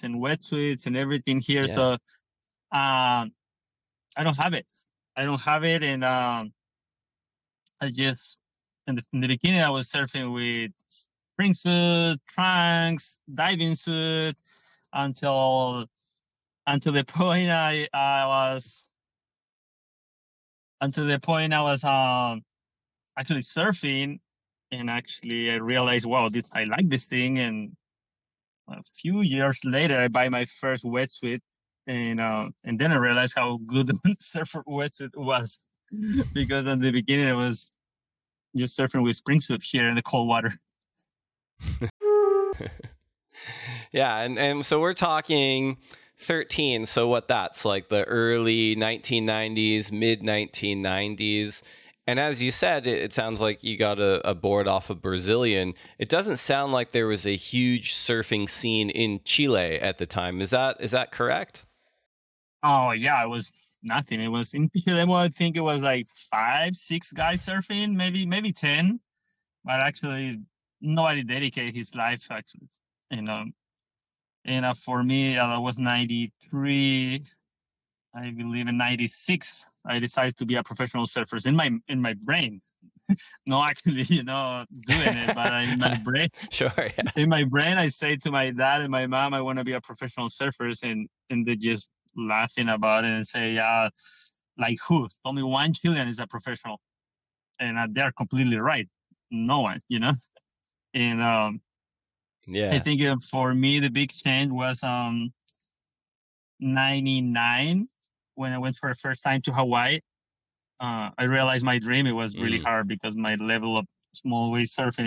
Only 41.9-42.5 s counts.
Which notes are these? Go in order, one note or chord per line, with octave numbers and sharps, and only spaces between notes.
G#4
G4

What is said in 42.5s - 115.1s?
yeah, and and so we're talking. 13 so what that's like the early 1990s mid 1990s and as you said, it, it sounds like you got a, a, board off of Brazilian. It doesn't sound like there was a huge surfing scene in Chile at the time. Is that is that correct? Oh yeah, it was nothing. It was in Pichilemu. I think it was like five, six guys surfing, maybe maybe ten. But actually, nobody dedicated his life. Actually, you know, and uh, for me, uh, that was ninety three. I believe in '96, I decided to be a professional surfer in my in my brain. no, actually, you know, doing it, but in my brain, sure, yeah. in my brain, I say to my dad and my mom, I want to be a professional surfer, and and they just laughing about it and say, yeah, like who? Me one Chilean is a professional, and uh, they're completely right. No one, you know, and um, yeah, I think uh, for me the big change was um 99 when I went for the first time to Hawaii. Uh, I realized my dream it was really Mm. hard because my level of small wave surfing